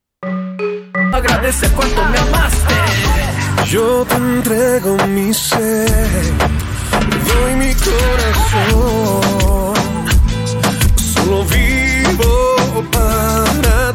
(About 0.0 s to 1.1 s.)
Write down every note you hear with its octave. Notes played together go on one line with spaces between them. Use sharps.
F#3
G#4
F#3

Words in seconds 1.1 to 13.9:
agradecer cuánto me amaste. Yo te entrego mi ser, doy mi corazón. Solo vivo para